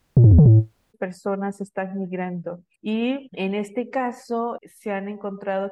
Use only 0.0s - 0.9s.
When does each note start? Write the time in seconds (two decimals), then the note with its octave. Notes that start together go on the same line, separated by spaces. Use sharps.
0.17 A#2
0.24 G#2
0.31 E2
0.38 D3
0.46 A2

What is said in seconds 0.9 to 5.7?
personas están migrando. Y en este caso se han encontrado